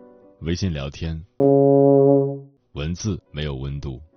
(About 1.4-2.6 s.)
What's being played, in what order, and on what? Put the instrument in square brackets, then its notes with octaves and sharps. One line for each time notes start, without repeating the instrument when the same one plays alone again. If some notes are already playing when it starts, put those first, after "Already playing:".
Already playing: [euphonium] C#3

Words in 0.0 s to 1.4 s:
微信聊天